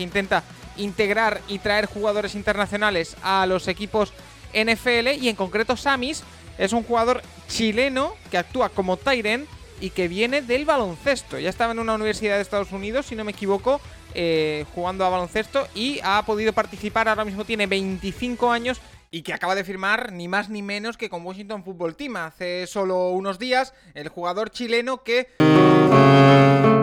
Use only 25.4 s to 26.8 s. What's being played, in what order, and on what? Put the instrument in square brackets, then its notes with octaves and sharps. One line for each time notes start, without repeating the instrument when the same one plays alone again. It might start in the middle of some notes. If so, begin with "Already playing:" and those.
Already playing: [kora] C3 [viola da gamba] D#3
[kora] F#3
[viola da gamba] C#3 [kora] A3
[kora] A4
A3